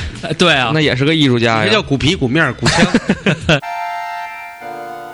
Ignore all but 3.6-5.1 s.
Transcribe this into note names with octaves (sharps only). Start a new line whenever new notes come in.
F5 G5 A5 A#5 E6
A#2 D3 B3 F5 F#5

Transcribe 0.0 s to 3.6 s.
对啊，那也是个艺术家。呀。叫鼓皮、鼓面、鼓腔，